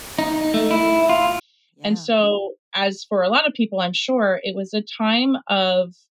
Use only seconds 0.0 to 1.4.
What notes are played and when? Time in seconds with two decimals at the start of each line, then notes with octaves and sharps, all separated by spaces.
0.19 D#4
0.54 A3
0.71 E4
1.09 F4